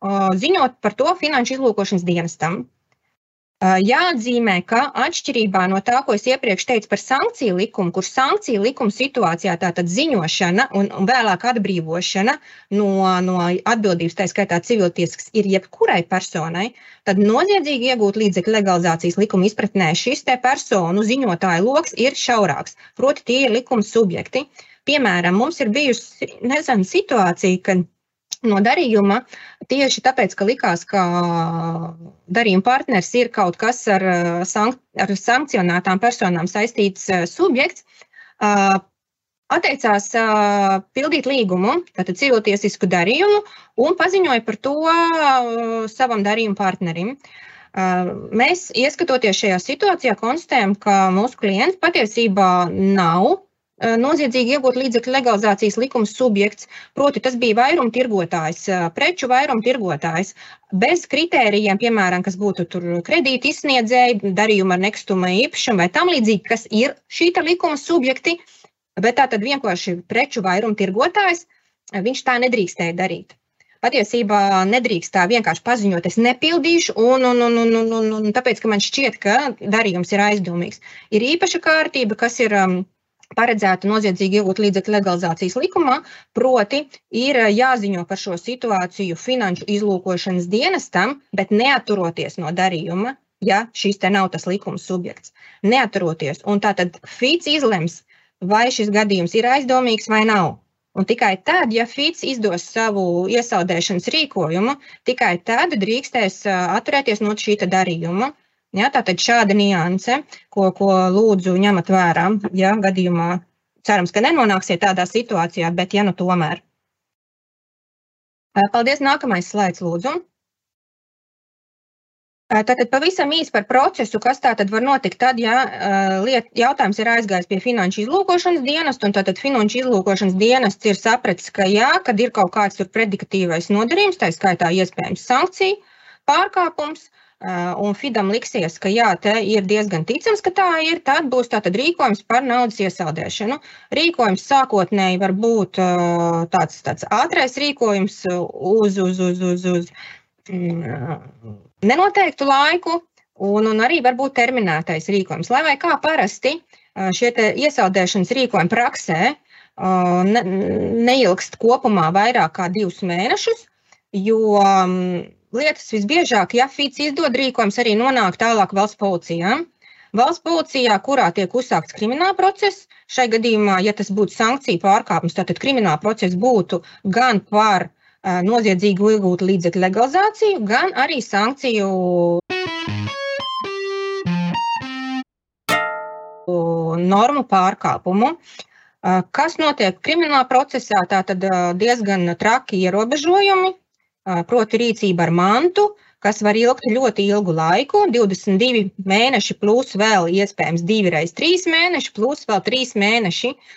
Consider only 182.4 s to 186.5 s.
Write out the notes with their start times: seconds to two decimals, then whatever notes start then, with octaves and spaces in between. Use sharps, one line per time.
182.51 F#4
182.67 E4
182.88 G#2
183.07 C#5
183.40 C6
183.65 G4
184.26 F3
184.54 A#5
184.81 C4
185.69 A4 D#5 F5